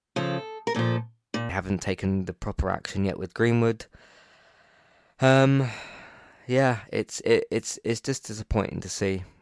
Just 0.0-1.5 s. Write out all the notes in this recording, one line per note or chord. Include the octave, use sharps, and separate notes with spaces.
C#3 F3 A4
A#4
A#2 F3 A4
A#2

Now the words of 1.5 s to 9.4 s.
haven't taken the proper action yet with Greenwood. Um, yeah, it's it, it's it's just disappointing to see.